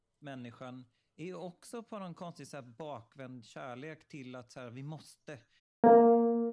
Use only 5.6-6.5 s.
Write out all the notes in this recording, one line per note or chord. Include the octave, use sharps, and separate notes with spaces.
A#3